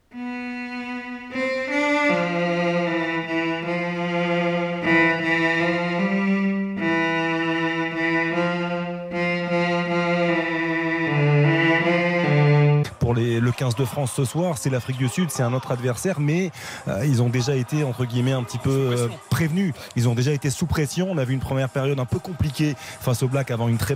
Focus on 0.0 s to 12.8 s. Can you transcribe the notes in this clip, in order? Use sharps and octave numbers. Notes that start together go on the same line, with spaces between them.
B3
C4
D4
F3
E3
E3
F3
E3
E3
F3
G3
E3
E3
F3
F3
F3
F3
E3
D3
E3
F3
D3